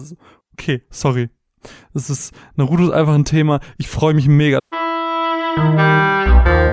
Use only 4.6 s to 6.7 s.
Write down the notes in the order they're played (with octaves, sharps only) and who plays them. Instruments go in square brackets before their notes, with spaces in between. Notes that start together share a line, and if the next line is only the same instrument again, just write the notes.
[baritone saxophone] E4
[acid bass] D#3
[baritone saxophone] G3
[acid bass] B1
[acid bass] D#2 [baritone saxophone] F3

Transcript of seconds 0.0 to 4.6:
ist okay, sorry. Das ist Naruto ist einfach ein Thema. Ich freue mich mega.